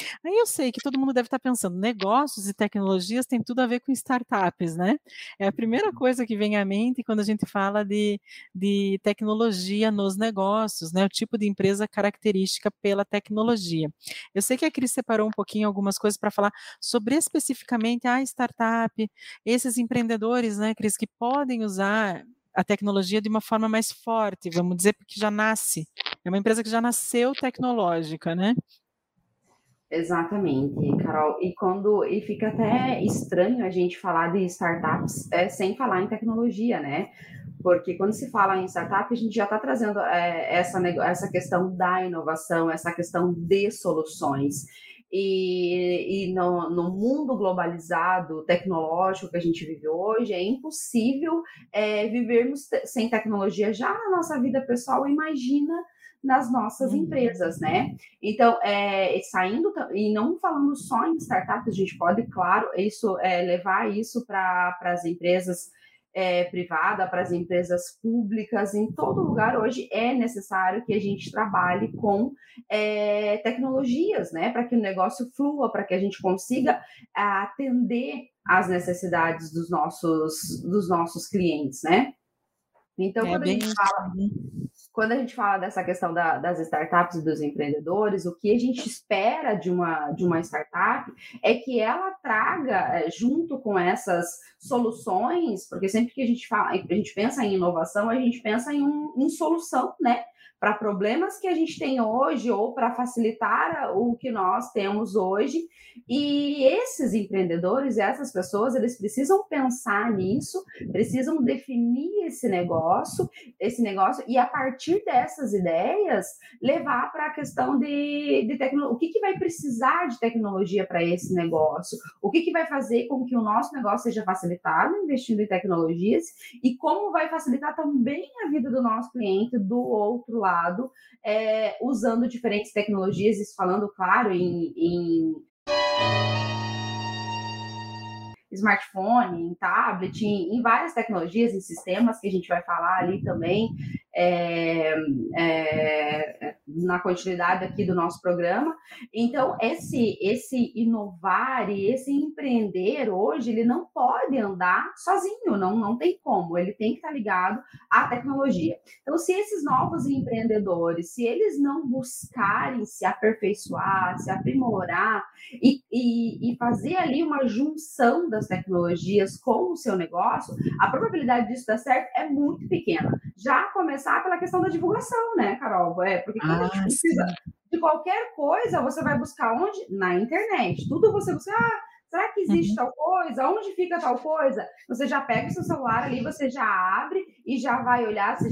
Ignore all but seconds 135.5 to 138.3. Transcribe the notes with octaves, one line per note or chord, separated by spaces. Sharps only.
D4 F#4 D5 G#5 B5
A1 C#3 F#4 D#5
A#5